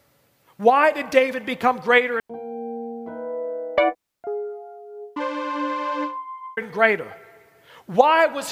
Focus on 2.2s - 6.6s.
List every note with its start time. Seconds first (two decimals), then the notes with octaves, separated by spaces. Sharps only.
2.29 A#3 G5
3.06 D#4 B4 E5
3.77 E4 D5 F#5
4.24 G#4 F5
5.16 D4 C5 B5 C6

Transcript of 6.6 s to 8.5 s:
and greater? Why was